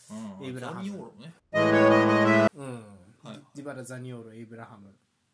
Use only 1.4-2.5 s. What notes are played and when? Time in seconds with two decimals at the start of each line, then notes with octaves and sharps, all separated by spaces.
1.54 A2 E3 G#3 D#5
1.72 C#5
1.90 D#5
2.07 D#5
2.25 E5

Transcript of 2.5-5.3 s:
うん、はいディバラザニオーロエイブラハム。